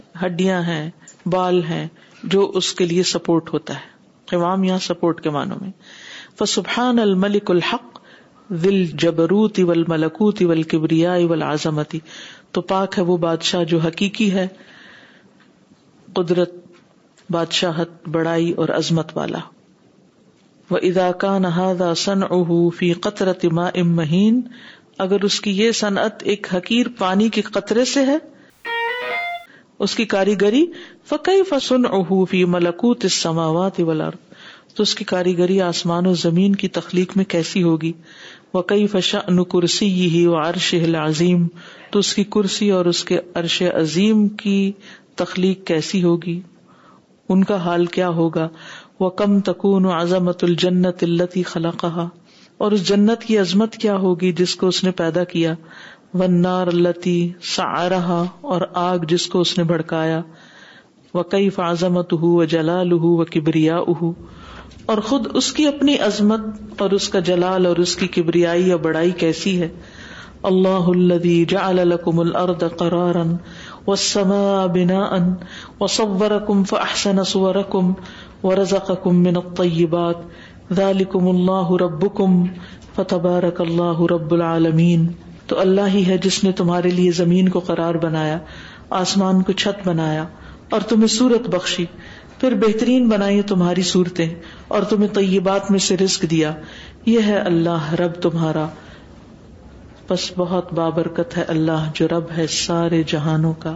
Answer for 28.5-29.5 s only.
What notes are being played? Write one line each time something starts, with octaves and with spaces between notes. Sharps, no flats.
A#4
B4
D#5
F5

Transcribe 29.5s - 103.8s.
اس کی کاریگری فقی فسن فی ملکوت السماوات والارض تو اس کی کاریگری آسمان و زمین کی تخلیق میں کیسی ہوگی؟ وہ کئی فشا ان کرسی ہی و عرش عظیم تو اس کی کرسی اور اس کے عرش عظیم کی تخلیق کیسی ہوگی؟ ان کا حال کیا ہوگا؟ وہ کم تکون عظمت الجنت التی خلا اور اس جنت کی عظمت کیا ہوگی جس کو اس نے پیدا کیا؟ ونار التی سا اور آگ جس کو اس نے بھڑکایا۔ وہ کئی فاضمت ہُو و جلال ہُو و کبریا اہ اور خود اس کی اپنی عظمت اور اس کا جلال اور اس کی کبریائی یا بڑائی کیسی ہے؟ اللہ الذي جعل لكم الارض قرارا والسماء بناء وصوركم فاحسن صوركم ورزقكم من الطيبات ذلكم الله ربكم فتبارك الله رب العالمین۔ تو اللہ ہی ہے جس نے تمہارے لیے زمین کو قرار بنایا، آسمان کو چھت بنایا، اور تمہیں صورت بخشی۔ پھر بہترین بنائی تمہاری صورتیں، اور تمہیں طیبات میں سے رزق دیا۔ یہ ہے اللہ رب تمہارا۔ بس بہت بابرکت ہے اللہ جو رب ہے سارے جہانوں کا۔